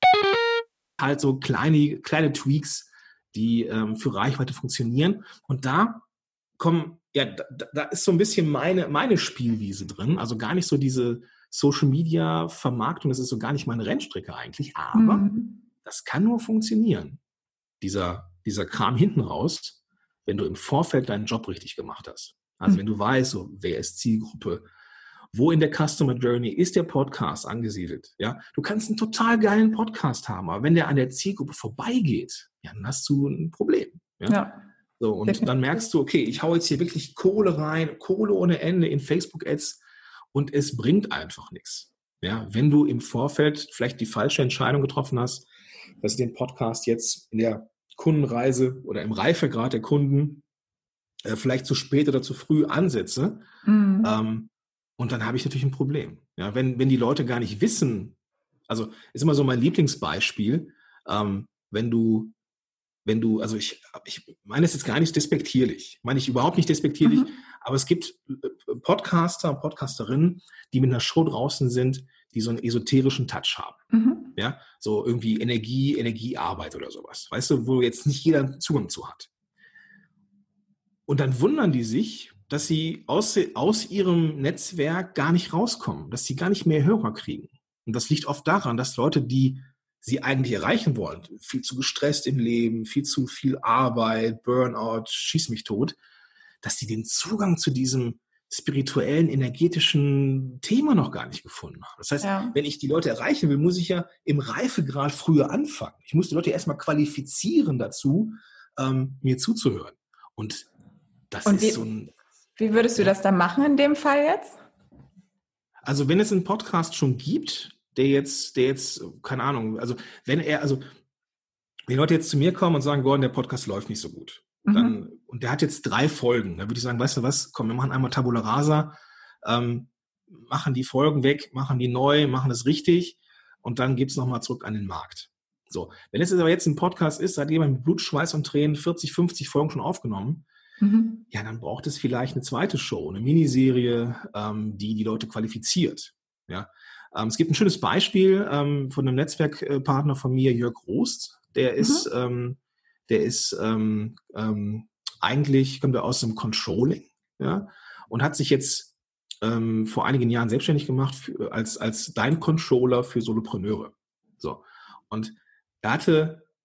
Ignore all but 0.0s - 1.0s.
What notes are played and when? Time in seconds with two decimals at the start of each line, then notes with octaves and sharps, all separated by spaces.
0.04 F#5
0.14 G#4
0.23 G4
0.33 A#4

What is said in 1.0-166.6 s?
halt so kleine, kleine Tweaks, die ähm, für Reichweite funktionieren. Und da kommen, ja, da, da ist so ein bisschen meine, meine Spielwiese drin. Also gar nicht so diese Social Media Vermarktung, das ist so gar nicht meine Rennstrecke eigentlich. Aber mhm. das kann nur funktionieren. Dieser, dieser Kram hinten raus wenn du im Vorfeld deinen Job richtig gemacht hast. Also mhm. wenn du weißt, so, wer ist Zielgruppe, wo in der Customer Journey ist der Podcast angesiedelt? Ja, du kannst einen total geilen Podcast haben, aber wenn der an der Zielgruppe vorbeigeht, ja, dann hast du ein Problem. Ja. ja. So, und dann merkst du, okay, ich hau jetzt hier wirklich Kohle rein, Kohle ohne Ende in Facebook-Ads und es bringt einfach nichts. Ja, wenn du im Vorfeld vielleicht die falsche Entscheidung getroffen hast, dass du den Podcast jetzt in der Kundenreise oder im Reifegrad der Kunden äh, vielleicht zu spät oder zu früh ansetze. Mhm. Ähm, und dann habe ich natürlich ein Problem. Ja, wenn, wenn die Leute gar nicht wissen, also ist immer so mein Lieblingsbeispiel, ähm, wenn du, wenn du, also ich, ich meine es jetzt gar nicht despektierlich, meine ich überhaupt nicht despektierlich, mhm. aber es gibt äh, Podcaster, Podcasterinnen, die mit einer Show draußen sind, die so einen esoterischen Touch haben. Mhm. Ja, so irgendwie Energie, Energiearbeit oder sowas. Weißt du, wo jetzt nicht jeder Zugang zu hat. Und dann wundern die sich, dass sie aus, aus ihrem Netzwerk gar nicht rauskommen, dass sie gar nicht mehr Hörer kriegen. Und das liegt oft daran, dass Leute, die sie eigentlich erreichen wollen, viel zu gestresst im Leben, viel zu viel Arbeit, Burnout, schieß mich tot, dass sie den Zugang zu diesem spirituellen, energetischen Thema noch gar nicht gefunden haben. Das heißt, ja. wenn ich die Leute erreichen will, muss ich ja im Reifegrad früher anfangen. Ich muss die Leute erstmal qualifizieren dazu, ähm, mir zuzuhören. Und das Und ist wie, so ein. Wie würdest du das dann machen in dem Fall jetzt? Also wenn es einen Podcast schon gibt, der jetzt, der jetzt, keine Ahnung, also wenn er, also wenn Leute jetzt zu mir kommen und sagen, Gordon, der Podcast läuft nicht so gut, mhm. dann, und der hat jetzt drei Folgen, dann würde ich sagen, weißt du was, komm, wir machen einmal Tabula Rasa, ähm, machen die Folgen weg, machen die neu, machen es richtig und dann gibt's nochmal zurück an den Markt. So, wenn es aber jetzt ein Podcast ist, hat jemand mit Blut, Schweiß und Tränen 40, 50 Folgen schon aufgenommen, mhm. ja, dann braucht es vielleicht eine zweite Show, eine Miniserie, ähm, die die Leute qualifiziert. Ja, ähm, es gibt ein schönes Beispiel ähm, von einem Netzwerkpartner von mir, Jörg Rost. Der mhm. ist, ähm, der ist ähm, ähm, eigentlich kommt er aus dem Controlling, ja, und hat sich jetzt ähm, vor einigen Jahren selbstständig gemacht für, als als dein Controller für Solopreneure. So und er hatte